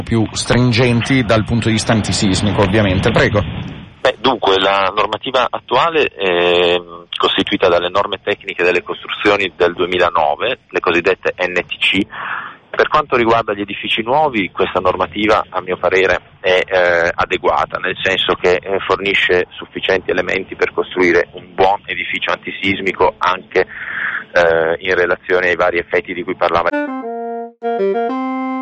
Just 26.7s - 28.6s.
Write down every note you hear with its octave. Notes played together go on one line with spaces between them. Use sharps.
D4
C4
A#3
A#3
G3
A#3
C4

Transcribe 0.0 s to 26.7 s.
più stringenti dal punto di vista antisismico, ovviamente. Prego. Beh, dunque, la normativa attuale è costituita dalle norme tecniche delle costruzioni del 2009, le cosiddette NTC. Per quanto riguarda gli edifici nuovi, questa normativa, a mio parere, è eh, adeguata, nel senso che eh, fornisce sufficienti elementi per costruire un buon edificio antisismico anche eh, in relazione ai vari effetti di cui parlava